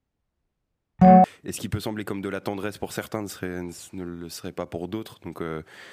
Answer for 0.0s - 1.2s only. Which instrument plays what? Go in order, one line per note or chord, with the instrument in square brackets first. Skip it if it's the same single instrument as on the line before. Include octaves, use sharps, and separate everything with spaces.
[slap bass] F#3 G3 A3 [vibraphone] C#5 F#5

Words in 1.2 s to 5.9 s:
et ce qui peut sembler comme de la tendresse pour certains ne, serait, ne le serait pas pour d'autres. Donc euh,